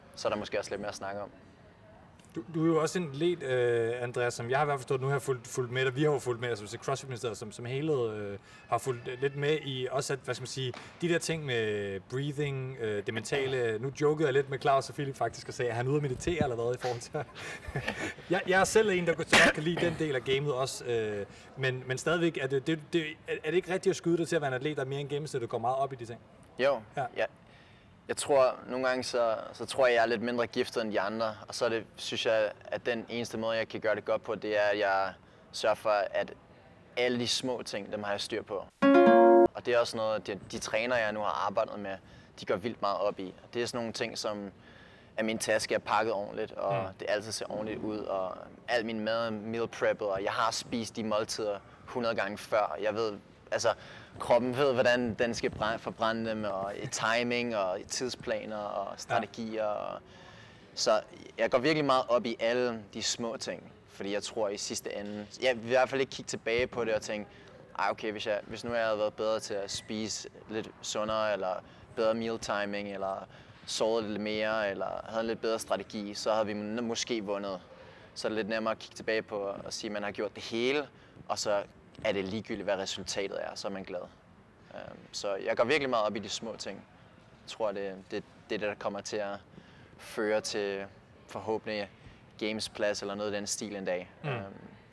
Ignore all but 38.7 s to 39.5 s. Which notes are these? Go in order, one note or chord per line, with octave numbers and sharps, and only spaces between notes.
C#4
F4
A#3